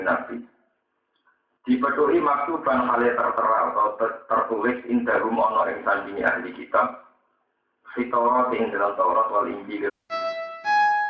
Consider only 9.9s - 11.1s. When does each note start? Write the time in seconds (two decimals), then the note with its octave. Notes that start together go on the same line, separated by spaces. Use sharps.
10.11 E5
10.65 G#5